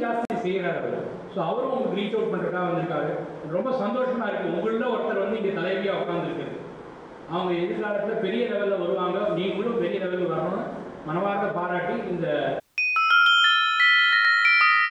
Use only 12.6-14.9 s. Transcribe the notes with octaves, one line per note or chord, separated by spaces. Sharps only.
D#7
E6
F6
G7
A6
B6
A#6
A#6
D7
D#6